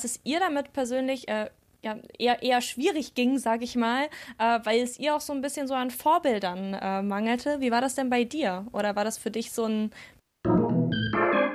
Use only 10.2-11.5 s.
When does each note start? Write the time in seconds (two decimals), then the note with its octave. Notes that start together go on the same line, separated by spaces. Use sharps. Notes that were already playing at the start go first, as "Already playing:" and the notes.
10.45 A#2 F3 F#3 D#4 E4
10.58 G#3 A#3
10.70 B2 E3
10.92 A2 G6
11.13 G#3 E4 F4 A4 C5 D5
11.33 C4 D4 C5 D5 G#5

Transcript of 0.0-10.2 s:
es ihr damit persönlich äh, ja, eher, eher schwierig ging, sage ich mal, äh, weil es ihr auch so ein bisschen so an Vorbildern äh, mangelte. Wie war das denn bei dir? Oder war das für dich so ein,